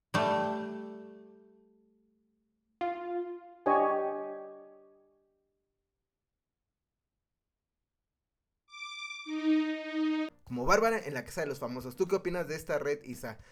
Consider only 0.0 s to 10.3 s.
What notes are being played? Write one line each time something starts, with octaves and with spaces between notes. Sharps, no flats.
G3 A3
F4
D4 G4 C#5 D#5 G#5
D6
D#4
D#4